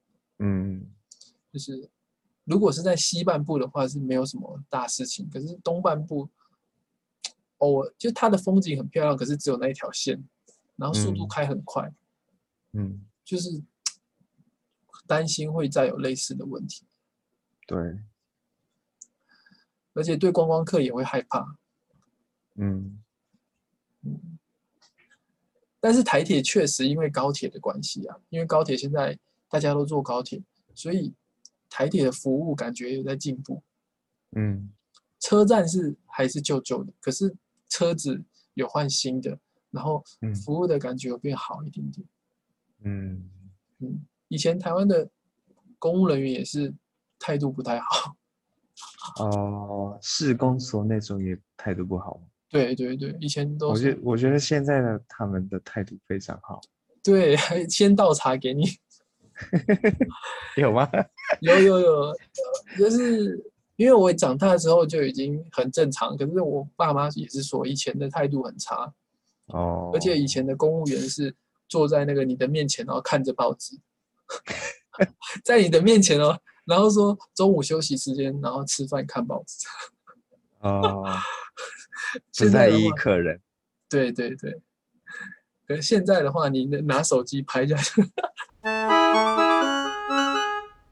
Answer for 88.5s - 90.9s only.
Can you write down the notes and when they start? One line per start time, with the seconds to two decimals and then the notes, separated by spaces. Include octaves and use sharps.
88.65 A3 A5
88.89 E4 G#4 B5
89.13 A3 C#6
89.26 D6
89.37 E4 G#4 E6
89.49 D6
89.61 C#4 F#6
89.85 G#4
90.09 C#4 E6
90.17 F#6
90.27 E6
90.34 G#4 F#6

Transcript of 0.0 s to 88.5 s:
嗯就是如果是在西半部的话是没有什么大事情，可是东半部偶尔就它的风景很漂亮，可是只有那一条线，然后速度嗯开很快，嗯，就是担心会再有类似的问题，对，而且对观光客也会害怕。嗯。嗯。但是台铁确实因为高铁的关系啊，因为高铁现在大家都坐高铁，所以台铁的服务感觉有在进步。嗯。车站是还是旧旧的，可是车子有换新的，然后嗯。服务的感觉有变好一点点。嗯，嗯，以前台湾的公务人员也是态度不太好。哦，市公所那种也态度不好吗？对对对，以前都我是觉我觉得现在的他们的态度非常好，对，还先倒茶给你。有吗？有有有，就是因为我长大之后就已经很正常，可是我爸妈也是说以前的态度很差，哦，而且以前的公务员是坐在那个你的面前，然后看着报纸，在你的面前哦，然后说中午休息时间，然后吃饭看报纸。哦，不现在意客人，对对对，可是现在的话，你拿手机拍一下，